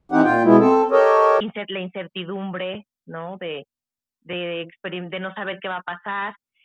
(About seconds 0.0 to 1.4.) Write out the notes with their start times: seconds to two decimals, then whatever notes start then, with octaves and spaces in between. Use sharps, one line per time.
0.12 E3 C4 D#4 G4 F#5
0.24 A#2 F4 G5
0.44 B2 G#3 B3 E4
0.59 C4 A4
0.91 G4 A4 A#4 C#5 D#5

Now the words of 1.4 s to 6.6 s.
la incertidumbre no de de, de no saber qué va a pasar.